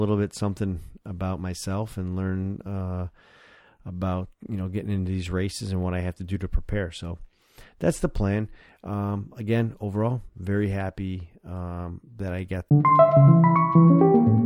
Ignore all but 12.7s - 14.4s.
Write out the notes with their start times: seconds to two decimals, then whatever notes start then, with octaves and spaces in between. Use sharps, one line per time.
12.71 D3
12.85 C6
12.99 E5
13.17 C#3
13.28 E3
13.44 B5
13.56 C#6
13.75 E3
13.90 C#4
14.01 G4
14.14 A#3
14.27 A2